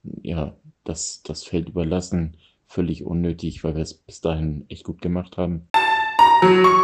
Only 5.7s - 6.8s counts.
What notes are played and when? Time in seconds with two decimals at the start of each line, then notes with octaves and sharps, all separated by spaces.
5.74 A5
6.19 A#5
6.42 F#3
6.64 C#6